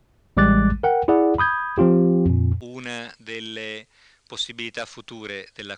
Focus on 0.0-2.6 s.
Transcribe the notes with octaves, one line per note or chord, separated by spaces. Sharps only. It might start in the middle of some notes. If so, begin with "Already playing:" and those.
A1 G3 G#3 D6 F#6 A6
A#4 F#5 G5
E4 G#4 D5 F#5
B5 D#6 G6 G#6
F3 C4 F4 G4
F2 A#2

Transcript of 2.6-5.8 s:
una delle possibilità future della